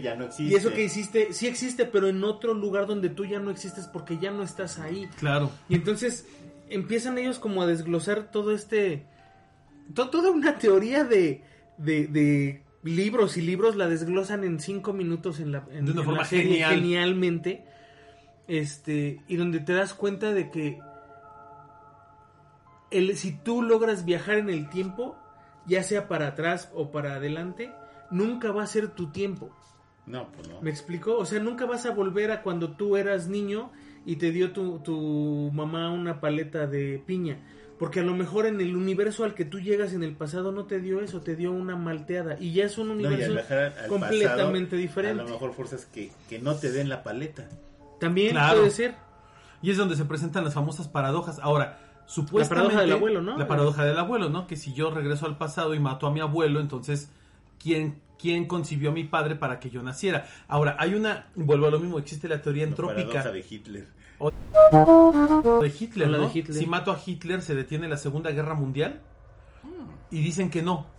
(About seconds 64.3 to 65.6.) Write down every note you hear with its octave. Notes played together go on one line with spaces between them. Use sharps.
D#5
D#3
E4
D4
D#4
A#3